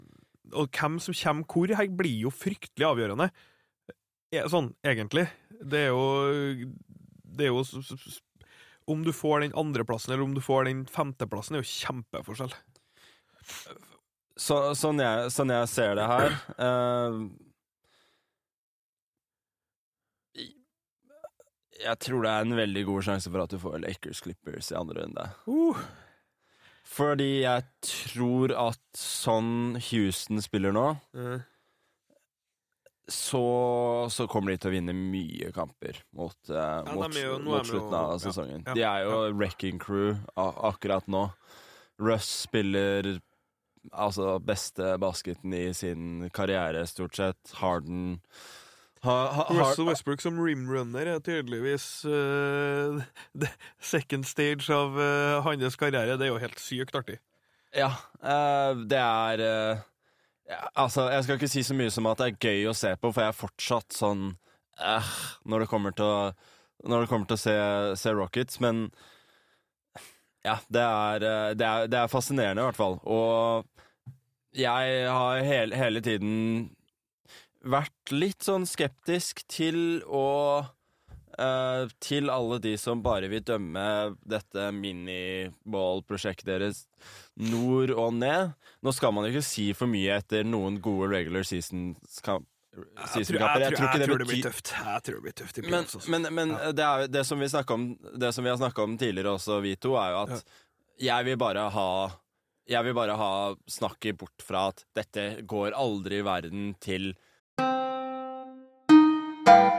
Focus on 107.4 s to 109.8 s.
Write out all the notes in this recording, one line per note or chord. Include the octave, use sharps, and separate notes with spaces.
C4
D#4
A2 G3 B4 F5 G5